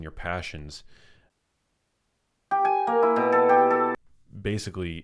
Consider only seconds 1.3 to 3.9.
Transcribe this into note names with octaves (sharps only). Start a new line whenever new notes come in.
G4
G#5
A#3
E4
B2
A4
G4
A4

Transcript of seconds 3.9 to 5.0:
basically